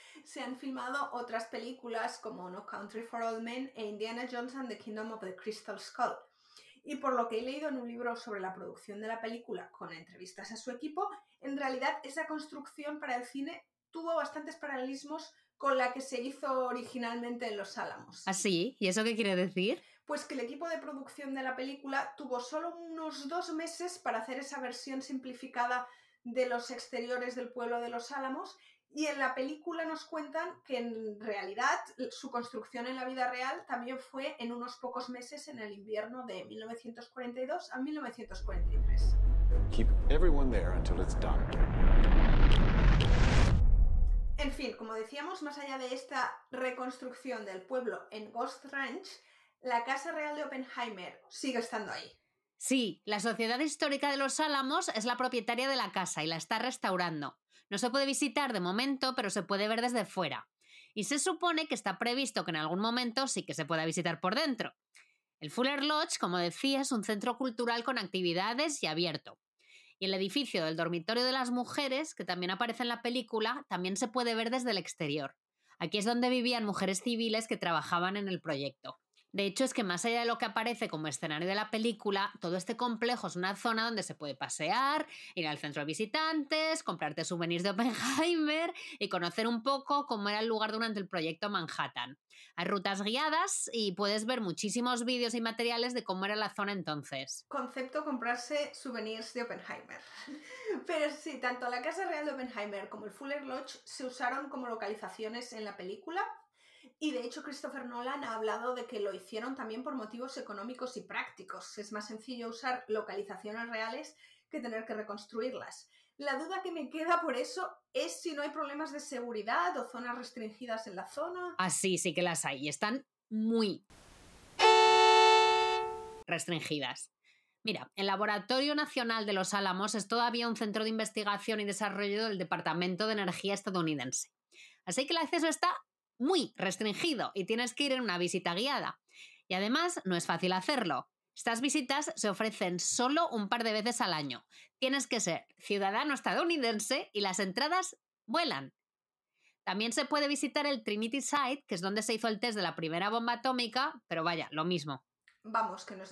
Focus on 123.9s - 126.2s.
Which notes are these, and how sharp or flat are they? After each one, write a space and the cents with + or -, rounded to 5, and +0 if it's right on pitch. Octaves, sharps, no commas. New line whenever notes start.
F#4 +5 A4 +0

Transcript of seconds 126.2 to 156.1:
restringidas. Mira, el Laboratorio Nacional de los Álamos es todavía un centro de investigación y desarrollo del Departamento de Energía estadounidense. Así que el acceso está muy restringido y tienes que ir en una visita guiada. Y además no es fácil hacerlo. Estas visitas se ofrecen solo un par de veces al año. Tienes que ser ciudadano estadounidense y las entradas vuelan. También se puede visitar el Trinity Site, que es donde se hizo el test de la primera bomba atómica, pero vaya, lo mismo. Vamos, que no es